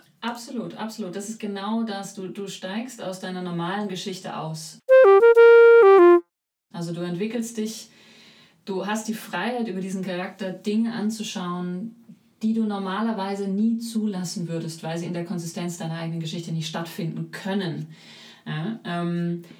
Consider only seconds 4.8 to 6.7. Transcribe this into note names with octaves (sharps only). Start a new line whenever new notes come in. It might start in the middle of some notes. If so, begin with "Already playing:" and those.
C5
G4
A#4
A#4
G4
F4